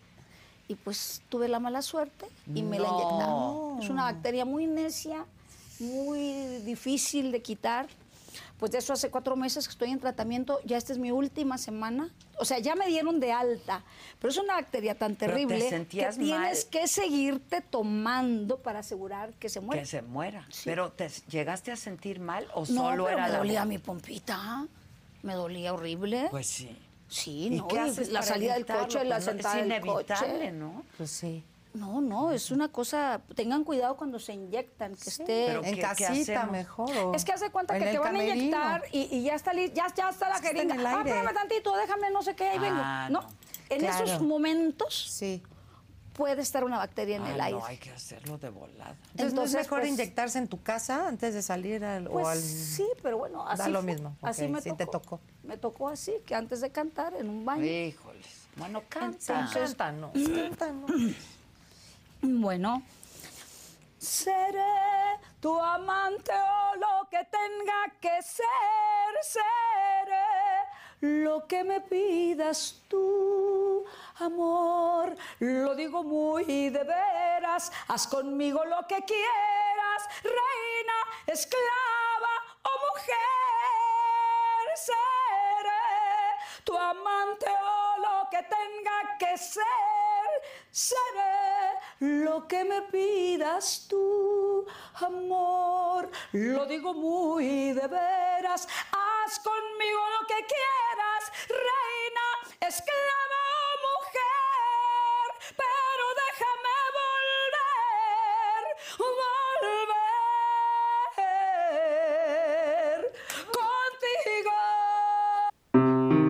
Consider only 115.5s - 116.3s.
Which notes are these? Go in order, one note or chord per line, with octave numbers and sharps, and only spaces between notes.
C3
D#3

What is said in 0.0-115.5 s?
Y pues tuve la mala suerte y me la inyectaron. Es una bacteria muy necia, muy difícil de quitar. Pues de eso hace cuatro meses que estoy en tratamiento, ya esta es mi última semana. O sea, ya me dieron de alta, pero es una bacteria tan Pero te terrible que sentías tienes mal. que seguirte tomando para asegurar que se muere. Que se muera. Sí. Pero ¿te llegaste a sentir mal o no, solo pero era me la dolía mi pompita, me dolía horrible. Pues sí. sí, ¿Y no, qué haces la salida del coche, la Pues no, sentada Es del inevitable, coche. ¿no? Pues sí. No, no, es una cosa, tengan cuidado cuando se inyectan, que esté... Pero en ¿qué- qué casita hacemos? mejor. o Es que hace cuenta en que te van a inyectar y, y ya está li- ya, ya está la Es está jeringa. el Ah, aire. espérame tantito, déjame no sé qué, ahí vengo. Ah, No, no. en Claro. esos momentos Sí. puede estar una bacteria en Ah, el aire. No, hay que hacerlo de volada. Entonces, ¿no es mejor pues- inyectarse en tu casa antes de salir al, Pues o al... sí, pero bueno, así Da lo fue. mismo, Así me sí tocó. te tocó. Me tocó así, que antes de cantar en un baño. Híjoles. Bueno, canta. Entonces, cántanos, cántanos. Bueno. Seré tu amante o lo que tenga que ser, seré lo que me pidas tú, amor. Lo digo muy de veras, haz conmigo lo que quieras, reina, esclava o mujer, seré tu amante o lo que tenga que ser, seré lo que me pidas tú, amor. Lo digo muy de veras, haz conmigo lo que quieras, reina, esclava o mujer,